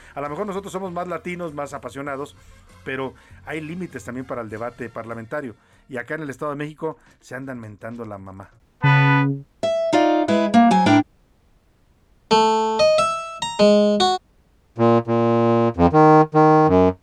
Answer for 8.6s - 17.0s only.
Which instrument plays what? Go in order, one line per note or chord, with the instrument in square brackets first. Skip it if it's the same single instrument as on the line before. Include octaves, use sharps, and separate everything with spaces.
[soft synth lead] C#3 [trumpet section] B3 B4 A5
[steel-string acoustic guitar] E5
D#4 F4 D5
G#3 E4 B4
A#3
F#3 C5 G#5
A2 D4 E4 A#4 G5
[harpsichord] A3
D#5
E5
A#5
G#3
F#4
[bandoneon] A#2
A#2
F2
D#3
D#3
F#2